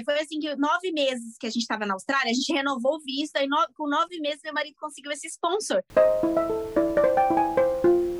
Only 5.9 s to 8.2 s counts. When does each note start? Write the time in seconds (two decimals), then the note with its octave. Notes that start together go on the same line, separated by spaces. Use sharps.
5.97 C5 D#5
6.23 E4
6.37 E5
6.50 A4
6.76 E4 D5
6.97 D5
7.04 C5
7.17 G5
7.30 E4
7.37 G#5
7.57 C5
7.84 F4